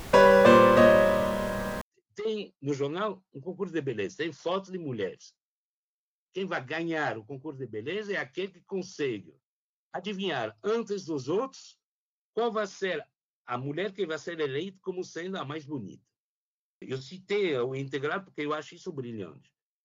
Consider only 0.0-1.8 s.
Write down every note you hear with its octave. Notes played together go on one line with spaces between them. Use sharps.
G3 B4 C#5
A#2 C5 D5
A#2 C#5 D#5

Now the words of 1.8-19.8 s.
tem no jornal um concurso de beleza, tem fotos de mulheres. Quem vai ganhar o concurso de beleza é aquele que consegue adivinhar antes dos outros qual vai ser a mulher que vai ser eleita como sendo a mais bonita. Eu citei o integral porque eu acho isso brilhante.